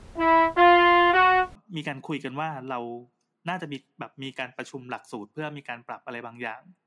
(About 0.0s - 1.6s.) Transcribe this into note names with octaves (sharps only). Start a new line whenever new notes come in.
E4
F4
F#4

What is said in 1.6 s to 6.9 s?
มีการคุยกันว่าเราน่าจะมีแบบมีการประชุมหลักสูตร เพื่อมีการปรับอะไรบางอย่าง